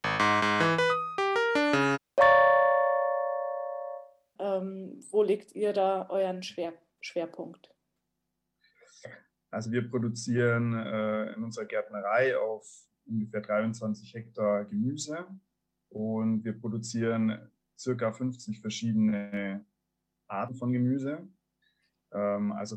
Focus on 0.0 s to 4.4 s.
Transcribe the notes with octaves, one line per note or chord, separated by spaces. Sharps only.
G#1
G#2
G#2
E3
B4
D#6
G4
A#4
D4
C#3
C#5 D5 F5 A#5 C#6 A6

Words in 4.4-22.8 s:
Ähm, wo legt ihr da euren Schwer Schwerpunkt? Also wir produzieren äh, in unserer Gärtnerei auf ungefähr 23 Hektar Gemüse und wir produzieren circa 50 verschiedene Arten von Gemüse. Ähm, also